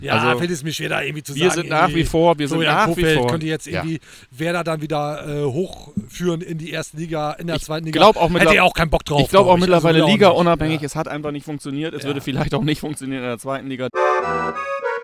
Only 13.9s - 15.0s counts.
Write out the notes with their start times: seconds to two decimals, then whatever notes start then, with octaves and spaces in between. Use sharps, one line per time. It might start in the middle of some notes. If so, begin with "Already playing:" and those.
13.95 F#4 A4 C5 D5 D6 D#6
14.22 E2 A#3 G4 B4 E6
14.55 C#5 D#6
14.83 A#4 B4 C#5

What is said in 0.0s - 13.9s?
Ja, Also, fällt es mir schwer, da irgendwie zu wir sagen. sind nach wie vor- wir sind Florian nach wie Kofeld vor- könnte jetzt ja. irgendwie Werder dann wieder äh, hochführen in die erste Liga, in der Ich zweiten Liga. glaube auch, Hätte er auch keinen Bock drauf. Ich glaube auch glaub mittlerweile Also Liga unabhängig. Es hat einfach nicht funktioniert. Es Ja. würde vielleicht auch nicht funktionieren in der zweiten Liga.